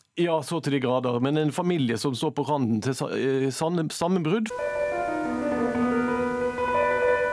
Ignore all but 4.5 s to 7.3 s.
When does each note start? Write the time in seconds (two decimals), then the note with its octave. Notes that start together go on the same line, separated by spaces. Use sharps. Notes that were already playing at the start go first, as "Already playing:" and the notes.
Already playing: B4
4.59 D5
4.75 D5
4.92 F4
5.08 D#4
5.25 B3
5.41 D4
5.52 B3
5.58 A#3
5.75 B3
5.91 A#4
6.08 B4
6.41 B4
6.58 B4
6.68 B4
6.74 D5
6.91 B4
7.02 D5
7.08 B4